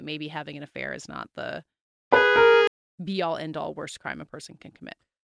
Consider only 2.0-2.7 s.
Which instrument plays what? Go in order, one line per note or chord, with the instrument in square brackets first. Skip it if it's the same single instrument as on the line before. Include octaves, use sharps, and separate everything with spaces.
[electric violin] G#4 [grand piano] B4
[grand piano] A#4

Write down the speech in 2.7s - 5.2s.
be all end all worst crime a person can commit.